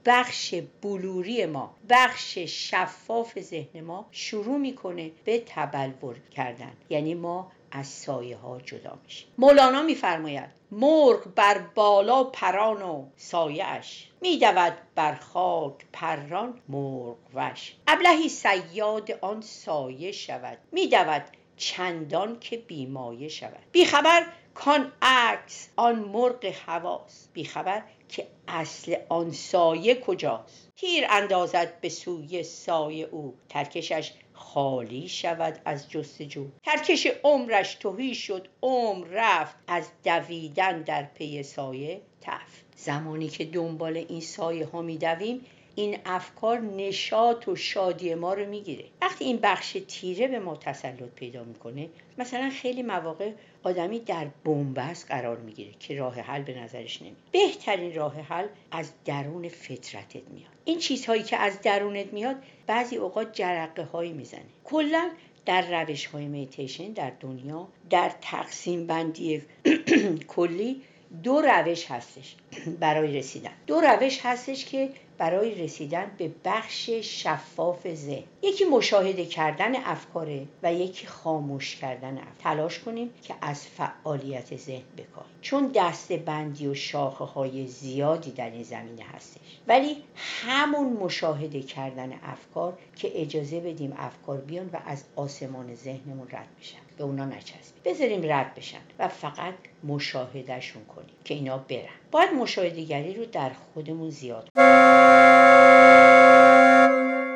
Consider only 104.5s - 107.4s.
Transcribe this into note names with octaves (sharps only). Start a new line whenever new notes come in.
C4 C#5 F5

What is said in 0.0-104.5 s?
بخش بلوری ما بخش شفاف ذهن ما شروع می‌کنه به تبلور کردن. یعنی ما از سایه ها جدا میشیم. مولانا میفرماید مرغ بر بالا پران و سایش میدود بر خاک پران مرغ وش ابلهی سیاد آن سایه شود میدود چندان که بیمایه شود. بیخبر کان عکس آن مرغ حواس. بیخبر که اصل آن سایه کجاست؟ تیر اندازد به سوی سایه او ترکشش خالی شود از جستجو. ترکش عمرش توهی شد عمر رفت از دویدن در پی سایه تف. زمانی که دنبال این سایه ها میدویم این افکار نشاط و شادی ما رو می‌گیره وقتی این بخش تیره به ما تسلط پیدا می‌کنه مثلا خیلی مواقع آدمی در بنبست قرار می‌گیره که راه حل به نظرش نمیاد. بهترین راه حل از درون فطرتت میاد. این چیزهایی که از درونت میاد بعضی اوقات جرقه هایی می‌زنه. کلا در روش های میتیشن در دنیا در تقسیم بندی کلی دو روش هستش برای رسیدن. دو روش هستش که برای رسیدن به بخش شفاف ذهن. یکی مشاهده کردن افکاره و یکی خاموش کردن افکار. تلاش کنیم که از فعالیت ذهن بکاهیم. چون دست بندی و شاخه های زیادی در این زمینه هستش. ولی همون مشاهده کردن افکار که اجازه بدیم افکار بیان و از آسمان ذهنمون رد بشن. به اونا نچسبیم. بذاریم رد بشن و فقط مشاهدهشون کنیم که اینا برن. باید مشاهدهگری رو در خودمون زیاد